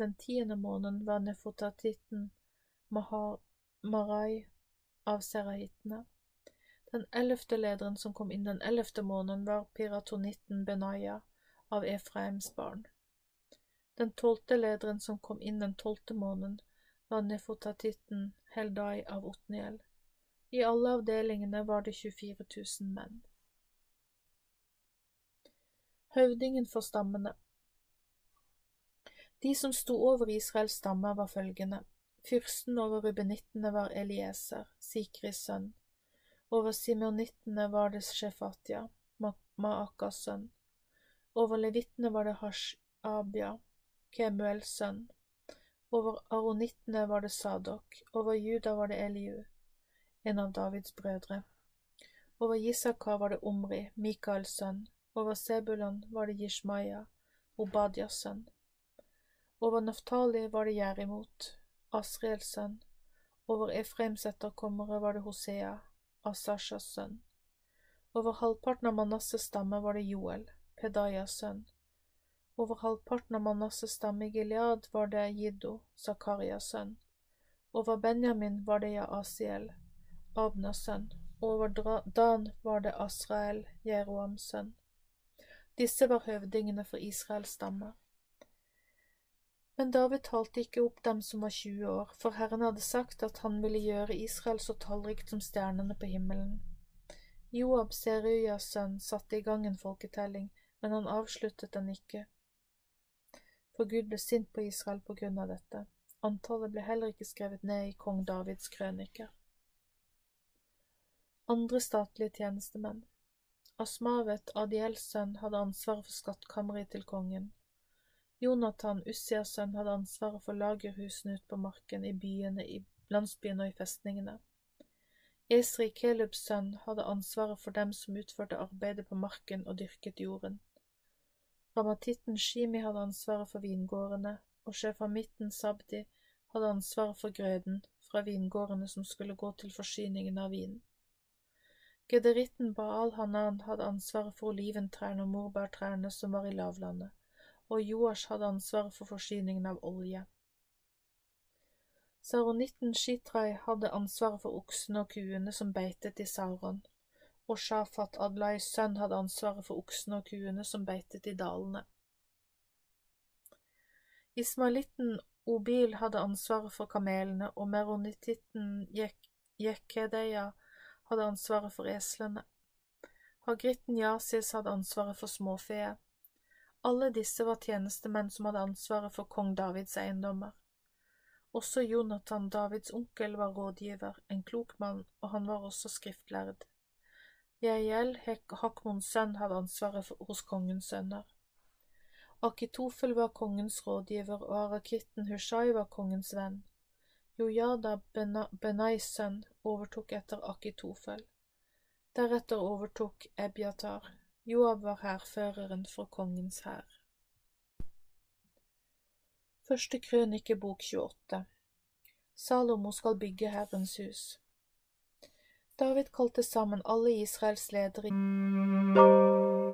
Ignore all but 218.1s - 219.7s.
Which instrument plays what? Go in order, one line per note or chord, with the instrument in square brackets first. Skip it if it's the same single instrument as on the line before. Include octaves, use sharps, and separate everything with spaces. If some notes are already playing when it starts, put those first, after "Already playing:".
Already playing: [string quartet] G3
[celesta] G4 C5 D#5 A#5 D6